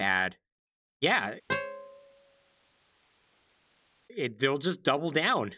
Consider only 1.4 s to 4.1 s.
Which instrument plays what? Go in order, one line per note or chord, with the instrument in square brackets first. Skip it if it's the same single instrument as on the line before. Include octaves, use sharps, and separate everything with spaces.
[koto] C5 C#5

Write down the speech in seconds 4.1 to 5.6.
it, they'll just double down.